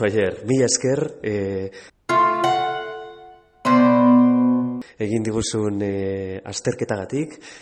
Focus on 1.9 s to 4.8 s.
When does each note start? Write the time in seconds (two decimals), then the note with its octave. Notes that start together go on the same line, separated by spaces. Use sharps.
2.09 A3 F4
2.44 F#5
3.65 B2 B3 C5 D5